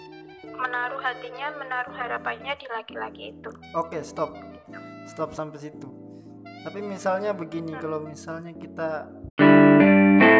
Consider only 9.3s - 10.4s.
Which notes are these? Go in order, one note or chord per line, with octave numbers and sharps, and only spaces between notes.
D3 G3 E4
G2 G3 D4
A2 A3 C4 E4 A4